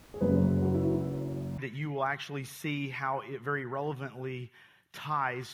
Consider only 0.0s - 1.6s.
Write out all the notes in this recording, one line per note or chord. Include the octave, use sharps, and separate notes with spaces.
G#4
F#1 F#2 F#3 B4
F#4
E4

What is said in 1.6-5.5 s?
that you will actually see how it very relevantly ties